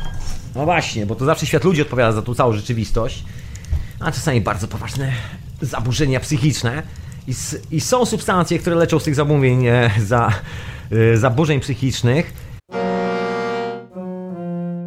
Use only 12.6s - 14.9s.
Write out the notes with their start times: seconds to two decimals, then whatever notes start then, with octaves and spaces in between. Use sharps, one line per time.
12.71 B2 F#3 G3 A#3
13.93 F#3
14.33 F3